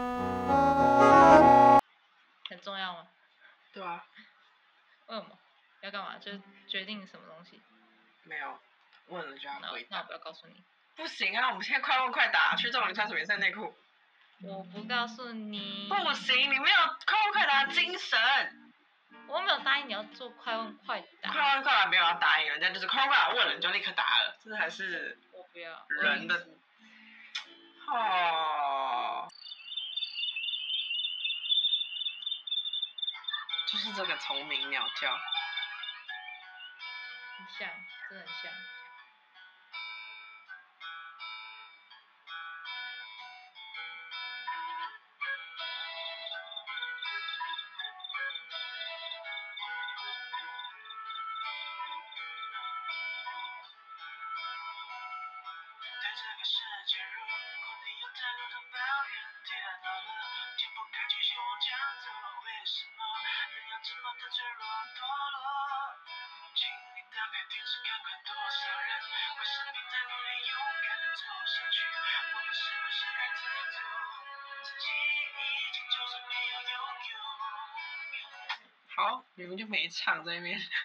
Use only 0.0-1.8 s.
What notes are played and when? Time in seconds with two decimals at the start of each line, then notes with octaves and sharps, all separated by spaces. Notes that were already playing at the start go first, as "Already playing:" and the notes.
Already playing: B3
0.17 F#2
0.48 E2 C#4
0.79 B2
1.00 G#4
1.10 E2 F#4
1.21 E4
1.30 D#4
1.40 B2 C#4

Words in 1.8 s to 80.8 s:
很重要吗？对啊，为什么？要干嘛？就是决定什么东西？没有，问了就要回答。那我那我不要告诉你，不行啊，我们现在快问快答。徐仲林穿什么颜色内裤？我不告诉你。不行，你没有快问快答的精神。我没有答应你要做快问快答，快问快答没有要答应人家，就是快问快答问了你就立刻答了，这还是我不要。人的哦。就是这个虫鸣鸟叫，很像，真的很像。好，你们就没唱在那边